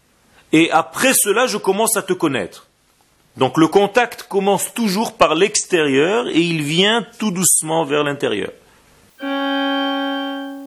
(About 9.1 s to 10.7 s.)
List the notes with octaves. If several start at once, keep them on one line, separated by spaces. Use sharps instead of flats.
C#4 G5